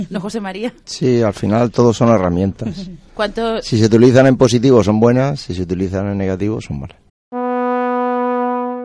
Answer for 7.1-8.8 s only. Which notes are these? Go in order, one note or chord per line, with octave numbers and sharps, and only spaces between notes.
B3